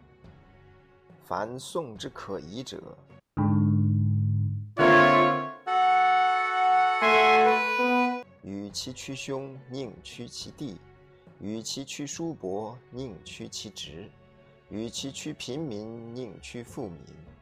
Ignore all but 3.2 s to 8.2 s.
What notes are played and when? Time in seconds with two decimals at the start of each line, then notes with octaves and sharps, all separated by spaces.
3.37 G#2 D3
4.79 D3 A#3 C4 F4 C#5 E5
5.67 F#4 A4 F#5
7.02 A3 E5 G#5 C6
7.46 B4
7.78 B3